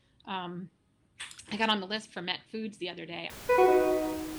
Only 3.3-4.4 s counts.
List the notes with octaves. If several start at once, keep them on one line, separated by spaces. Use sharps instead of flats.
B4
F#4
D#4